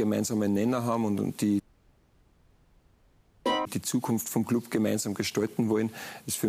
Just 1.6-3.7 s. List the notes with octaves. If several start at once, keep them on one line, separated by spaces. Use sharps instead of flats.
C4 D#4 F#5 B5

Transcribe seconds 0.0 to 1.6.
gemeinsamen Nenner haben und die,